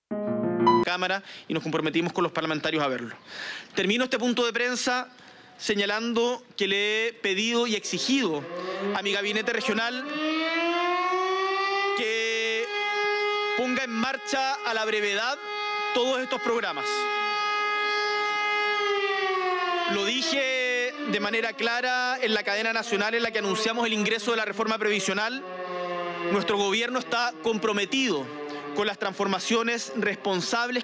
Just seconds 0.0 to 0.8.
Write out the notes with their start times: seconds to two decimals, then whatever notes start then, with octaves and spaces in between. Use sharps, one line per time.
0.11 G#3
0.27 A#2
0.43 F3
0.60 A#2
0.67 B5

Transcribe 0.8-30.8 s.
Cámara y nos comprometimos con los parlamentarios a verlo. Termino este punto de prensa señalando que le he pedido y exigido a mi gabinete regional que ponga en marcha a la brevedad todos estos programas. Lo dije de manera clara en la cadena nacional en la que anunciamos el ingreso de la reforma previsional. Nuestro gobierno está comprometido con las transformaciones responsables